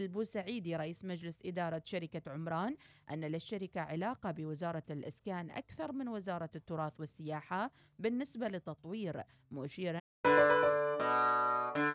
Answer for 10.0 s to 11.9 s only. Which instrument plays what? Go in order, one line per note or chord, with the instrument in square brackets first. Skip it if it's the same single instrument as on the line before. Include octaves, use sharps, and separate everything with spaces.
[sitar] D3 [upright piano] B4
[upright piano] D5
B4
D5
[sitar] B2
D3